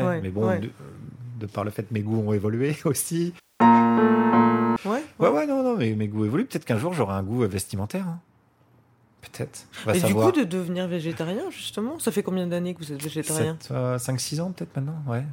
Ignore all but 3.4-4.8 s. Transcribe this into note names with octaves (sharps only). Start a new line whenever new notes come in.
A#2 A#5
A3
A#2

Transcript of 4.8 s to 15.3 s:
Ouais. Ouais, ouais, non, non, mais mes goûts évoluent. Peut-être qu'un jour, j'aurai un goût vestimentaire. hein. Peut-être. Et du coup, de devenir végétarien, justement, ça fait combien d'années que vous êtes végétarien 5-6 ans peut-être maintenant, ouais.